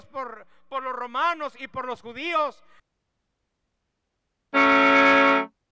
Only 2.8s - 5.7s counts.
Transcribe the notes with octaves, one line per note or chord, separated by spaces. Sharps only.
F#3 A3 C#4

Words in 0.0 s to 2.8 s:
por, por los romanos y por los judíos,